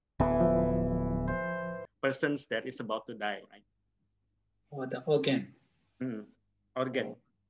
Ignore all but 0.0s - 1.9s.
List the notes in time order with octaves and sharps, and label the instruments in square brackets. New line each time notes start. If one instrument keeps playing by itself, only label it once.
[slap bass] D1 B3 [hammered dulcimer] E3 E4
[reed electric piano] F3
[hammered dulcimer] C5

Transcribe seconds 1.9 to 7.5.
persons that is about to die, right? Or the organ. Hmm. Organ.